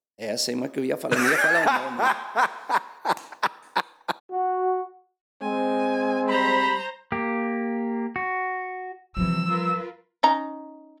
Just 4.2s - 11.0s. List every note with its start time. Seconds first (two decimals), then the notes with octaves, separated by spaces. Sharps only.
4.32 F#4
5.42 G#3 C4 G#5
6.28 G3 C5 A#5 B5
7.12 A#3 G4
8.16 F#4
9.17 C3 E3 F3 G3 E6
9.49 F4 A#4 B4
10.23 C#4 D#4 A#5